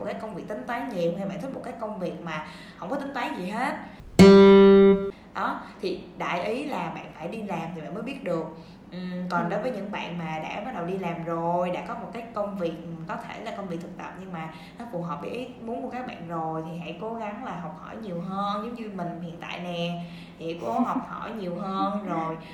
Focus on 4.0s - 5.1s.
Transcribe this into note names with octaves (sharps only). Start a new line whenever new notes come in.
G3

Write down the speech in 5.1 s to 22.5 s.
đó thì đại ý là bạn phải đi làm thì bạn mới biết được. Còn đối với những bạn mà đã bắt đầu đi làm rồi đã có một cái công việc có thể là công việc thực tập nhưng mà nó phù hợp với ý muốn của các bạn rồi thì hãy cố gắng là học hỏi nhiều hơn giống như mình hiện tại nè thì cố học hỏi nhiều hơn rồi